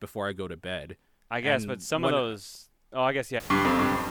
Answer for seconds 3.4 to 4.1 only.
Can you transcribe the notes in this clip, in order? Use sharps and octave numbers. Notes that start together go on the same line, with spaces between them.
G2
F2
G2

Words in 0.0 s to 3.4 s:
before I go to bed. I guess, And but some when- of those. Oh, I guess yeah.